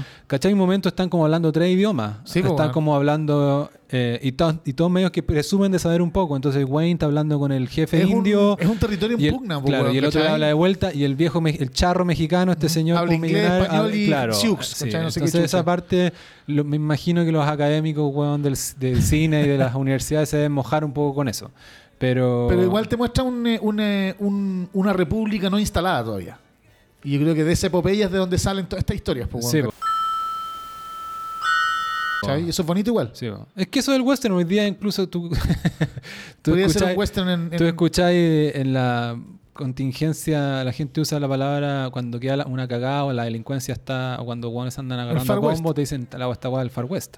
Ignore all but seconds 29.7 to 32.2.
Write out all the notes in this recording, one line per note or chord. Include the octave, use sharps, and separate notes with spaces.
E6 A6
D#6 E6 F#6 A#6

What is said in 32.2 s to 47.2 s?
eso es bonito igual. Sí, es que eso del western hoy día incluso tú, tú Podría ser un western en, en- Tú escucháis en la contingencia, la gente usa la palabra cuando queda una cagada o la delincuencia está, o cuando guanes andan agarrando combo, te dicen la esta guada del Far West.